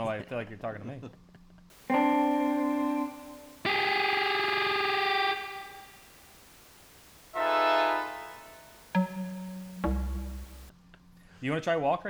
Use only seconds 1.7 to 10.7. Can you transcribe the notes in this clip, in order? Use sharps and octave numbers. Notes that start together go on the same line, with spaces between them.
C4 D4
G4 G#4
D#4 F4 G#4 A4 B4 E5
F#3
C2